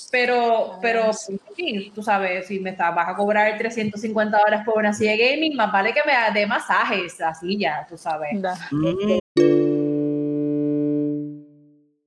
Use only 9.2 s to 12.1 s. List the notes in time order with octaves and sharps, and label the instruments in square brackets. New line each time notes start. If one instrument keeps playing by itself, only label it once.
[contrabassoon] D3 [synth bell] F4 B4